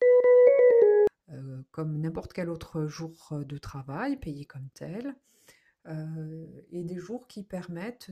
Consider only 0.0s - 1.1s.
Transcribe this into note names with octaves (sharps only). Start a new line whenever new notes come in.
B4
B4
C#5
B4
A#4
G#4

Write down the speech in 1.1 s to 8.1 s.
comme n'importe quel autre jour de travail, payés comme tel, et des jours qui permettent